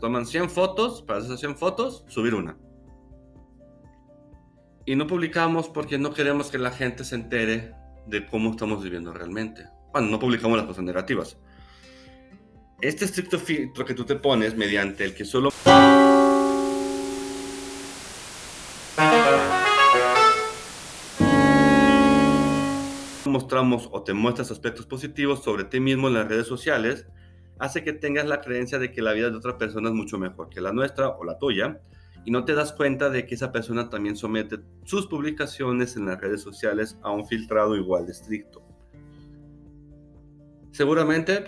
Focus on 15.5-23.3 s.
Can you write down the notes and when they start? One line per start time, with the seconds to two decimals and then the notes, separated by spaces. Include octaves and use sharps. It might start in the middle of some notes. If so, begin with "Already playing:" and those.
15.66 C#4 F#4 G4 B5
18.98 D#3
19.11 A#3
19.24 C#3
19.36 F#2
19.51 F#4
19.65 G#4
19.78 C#5
19.93 B2
20.14 A4
21.20 G1 D2 C#4